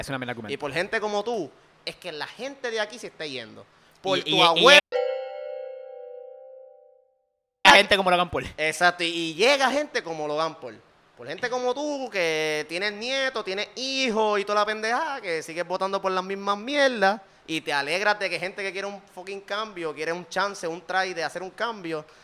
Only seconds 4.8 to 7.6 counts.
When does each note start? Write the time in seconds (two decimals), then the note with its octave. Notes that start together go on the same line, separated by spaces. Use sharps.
4.92 B4 C5 D5 G5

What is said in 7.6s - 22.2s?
llega gente como Logan Paul. Exacto, y, y llega gente como Logan Paul. Por gente como tú, que tienes nietos, tienes hijos y toda la pendejada, que sigues votando por las mismas mierdas y te alegras de que gente que quiere un fucking cambio, quiere un chance, un try de hacer un cambio,